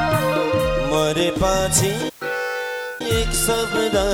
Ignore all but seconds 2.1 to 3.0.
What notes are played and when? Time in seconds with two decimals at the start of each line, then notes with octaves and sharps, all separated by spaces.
2.21 G4 A4 B4 C#5 E5 E6 F#6 D#7